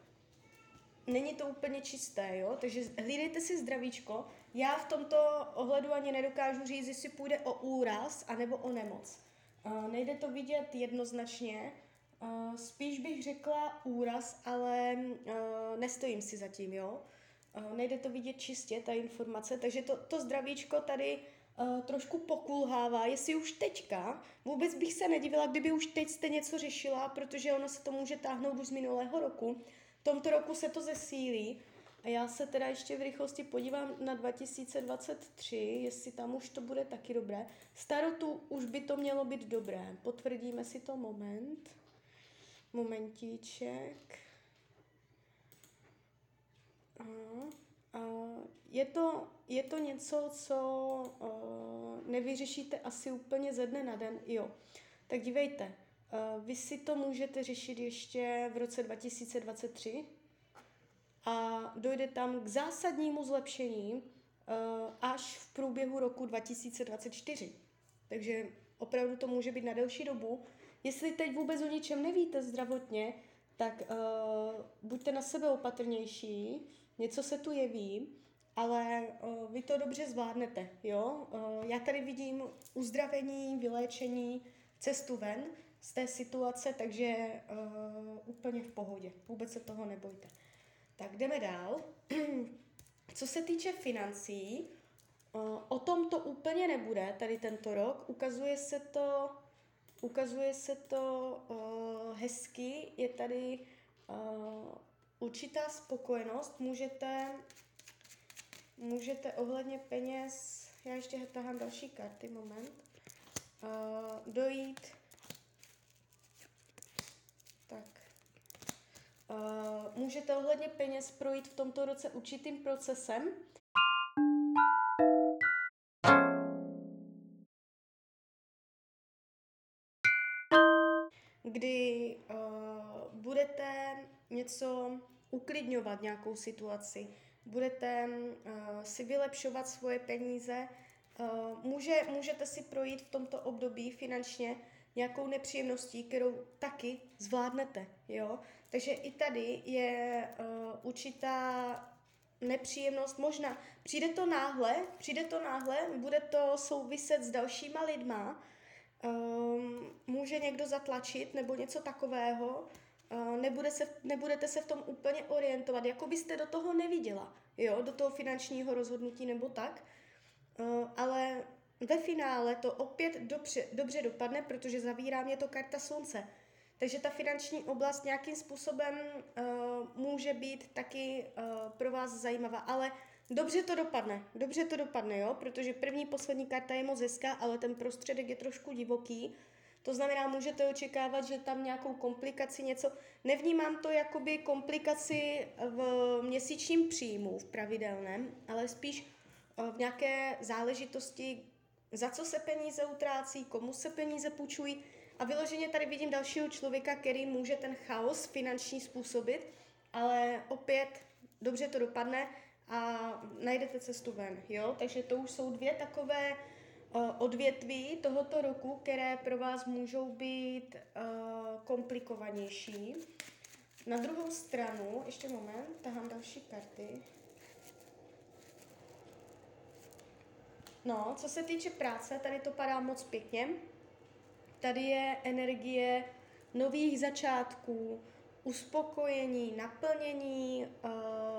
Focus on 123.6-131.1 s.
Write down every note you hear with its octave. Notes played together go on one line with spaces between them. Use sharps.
C6 D6 F6 D#7 F7
D4
A5 B5 F6 F#6
D#4 B4 E5 F5
F6 F#6 B6
F3 G#3 A3 B3 C#4 C5
F#6 C7 D7
E4 D#5 C6 D#6 G6 G7